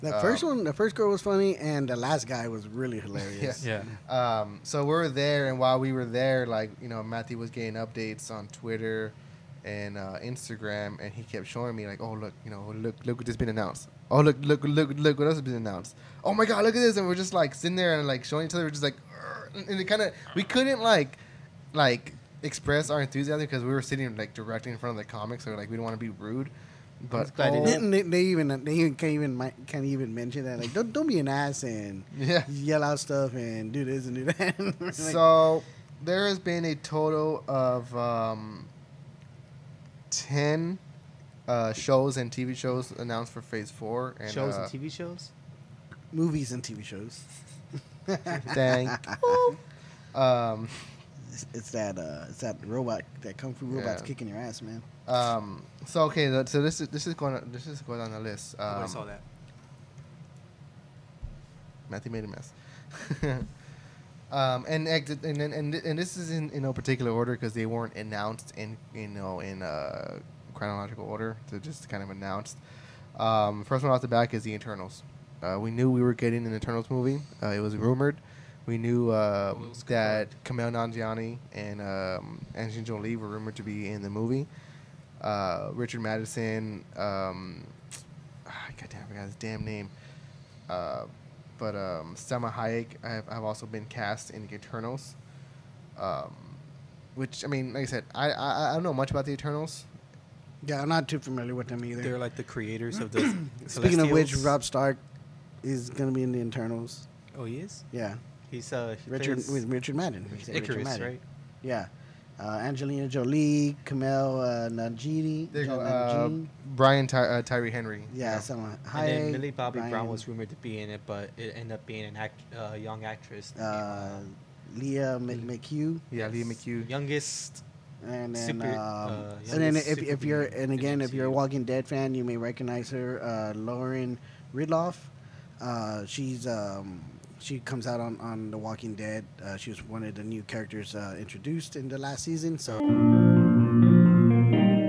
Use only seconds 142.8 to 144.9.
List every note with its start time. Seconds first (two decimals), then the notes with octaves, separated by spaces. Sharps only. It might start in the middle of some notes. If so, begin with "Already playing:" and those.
Already playing: D4
142.89 A#2
143.12 F3
143.37 A#2
143.59 A#2
143.82 F3
144.06 A#2
144.30 A#3
144.53 G3 D#4